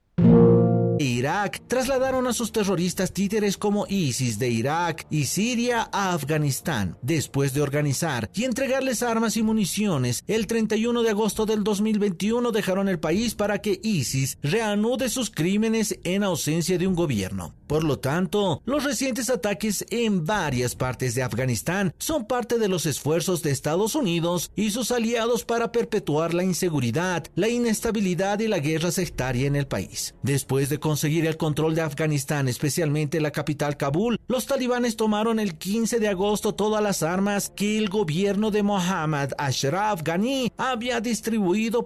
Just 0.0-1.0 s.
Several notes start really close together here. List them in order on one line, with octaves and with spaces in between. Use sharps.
F3 A#2 A#3 E3